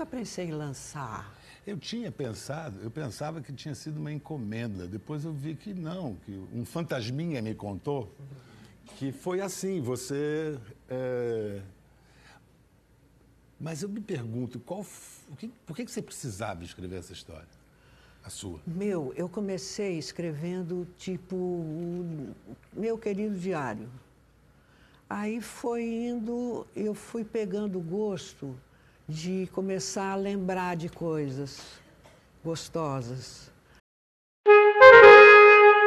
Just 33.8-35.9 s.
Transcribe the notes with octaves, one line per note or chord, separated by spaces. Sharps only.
G#4
C5
A#4
G#4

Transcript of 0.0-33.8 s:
pensei em lançar. Eu tinha pensado, eu pensava que tinha sido uma encomenda. Depois eu vi que não, que um fantasminha me contou que foi assim. Você. É... Mas eu me pergunto, qual, o que, por que você precisava escrever essa história? A sua? Meu, eu comecei escrevendo tipo meu querido diário. Aí foi indo, eu fui pegando gosto de começar a lembrar de coisas gostosas.